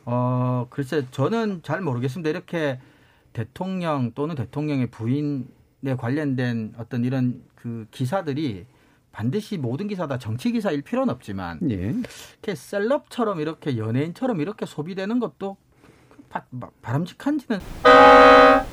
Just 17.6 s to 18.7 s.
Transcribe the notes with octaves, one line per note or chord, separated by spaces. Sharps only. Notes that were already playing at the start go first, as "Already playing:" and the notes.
C4 C#4 B4 D#5 G#5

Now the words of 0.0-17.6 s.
어, 글쎄 저는 잘 모르겠습니다. 이렇게 대통령 또는 대통령의 부인에 관련된 어떤 이런 그 기사들이 반드시 모든 기사 다 정치 기사일 필요는 없지만 예. 이렇게 셀럽처럼 이렇게 연예인처럼 이렇게 소비되는 것도 바, 바- 바람직한지는